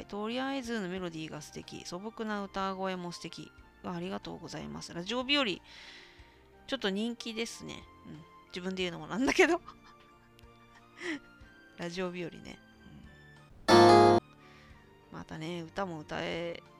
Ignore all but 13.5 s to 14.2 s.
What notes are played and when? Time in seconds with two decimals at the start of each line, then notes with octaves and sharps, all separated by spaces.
13.69 G#2 F3 A#3 A4
13.89 G#4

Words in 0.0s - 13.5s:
とりあえずのメロディーが素敵。素朴な歌声も素敵。ありがとうございます。ラジオ日和、ちょっと人気ですね。うん、自分で言うのもなんだけどラジオ日和ね、